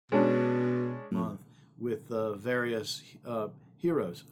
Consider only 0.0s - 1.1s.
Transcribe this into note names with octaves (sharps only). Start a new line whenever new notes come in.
B2 G#3 C#4 D4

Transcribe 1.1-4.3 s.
month with uh, various uh, heroes.